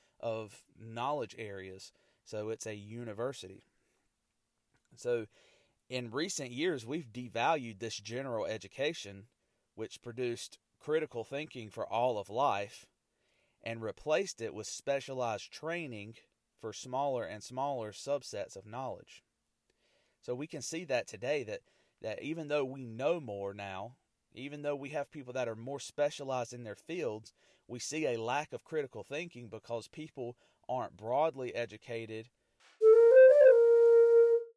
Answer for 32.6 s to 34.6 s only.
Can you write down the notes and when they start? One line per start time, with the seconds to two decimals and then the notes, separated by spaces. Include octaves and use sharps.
32.82 A4
32.93 A#4
33.11 C5
33.29 D5
33.41 C5
33.47 A#4